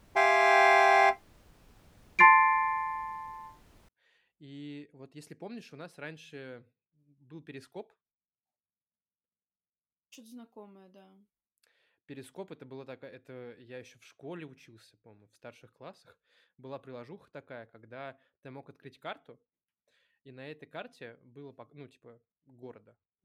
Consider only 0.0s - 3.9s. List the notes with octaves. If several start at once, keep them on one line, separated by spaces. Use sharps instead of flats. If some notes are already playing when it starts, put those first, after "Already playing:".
G4 E5 F5 G5 G#5 C6
A5 C6 A6 C7 D7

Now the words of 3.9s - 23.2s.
И вот если помнишь, у нас раньше был перископ. Что-то знакомое, да. Перископ это было такая, это я еще в школе учился, по-моему, в старших классах. Была приложуха такая, когда ты мог открыть карту, и на этой карте было, ну, типа, города,